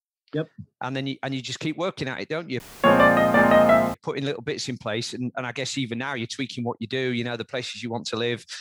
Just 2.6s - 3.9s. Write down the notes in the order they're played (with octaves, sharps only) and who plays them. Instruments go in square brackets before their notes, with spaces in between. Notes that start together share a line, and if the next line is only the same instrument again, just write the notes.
[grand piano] A#2 F3 G#3 C4 C#5
D5
D#5
A#2 F3 G#3 C4 D5
D#5
E5